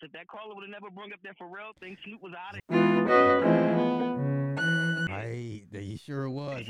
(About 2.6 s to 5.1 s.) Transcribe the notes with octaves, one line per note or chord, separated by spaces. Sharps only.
E3 G#3 B3 F4
C#4 F#4 B4 D#5
E3 F3 G#3 A3 C4 E4
B3
C#3
E3 F#6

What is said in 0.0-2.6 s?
If that caller would have never brought up that Pharrell thing, Snoop was out of